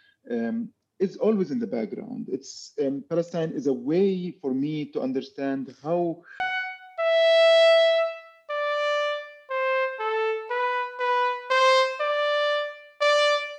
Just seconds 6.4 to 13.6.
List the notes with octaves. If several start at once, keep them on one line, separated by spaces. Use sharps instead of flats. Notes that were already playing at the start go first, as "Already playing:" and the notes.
Already playing: F#5
E5
D5
C5
A4
B4
B4
C5
D5
D5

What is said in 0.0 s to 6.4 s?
um, it's always in the background. It's um, Palestine is a way for me to understand how